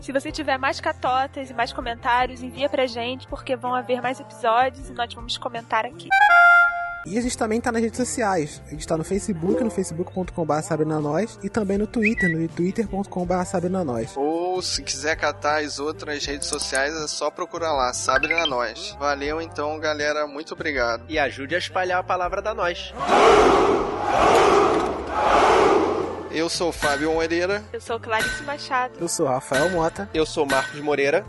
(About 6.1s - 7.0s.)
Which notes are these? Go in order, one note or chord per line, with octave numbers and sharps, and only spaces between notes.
G5
G#5
F5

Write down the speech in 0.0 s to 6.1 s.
Se você tiver mais catotas e mais comentários, envia pra gente, porque vão haver mais episódios e nós vamos comentar aqui.